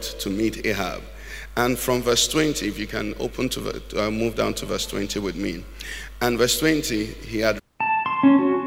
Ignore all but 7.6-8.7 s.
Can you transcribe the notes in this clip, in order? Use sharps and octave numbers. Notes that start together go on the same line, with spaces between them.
A5
C6
C#4
F#4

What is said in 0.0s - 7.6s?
to meet Ahab. And from verse 20, if you can open to, uh, move down to verse 20 with me. And verse 20, he had